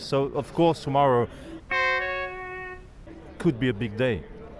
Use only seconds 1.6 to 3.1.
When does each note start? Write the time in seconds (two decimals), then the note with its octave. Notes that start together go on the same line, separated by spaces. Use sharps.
1.71 F#4 C5
2.00 C#5